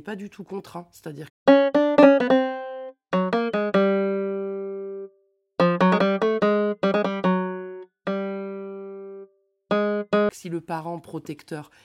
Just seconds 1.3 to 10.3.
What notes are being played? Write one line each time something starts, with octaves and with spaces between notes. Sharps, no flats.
C#4
D4
D4
C#4
B3
C4
F#3
A#3
G#3
G3
F3
F#3
G#3
G3
A3
G#3
G3
G#3
G3
F#3
G3
G#3
G#3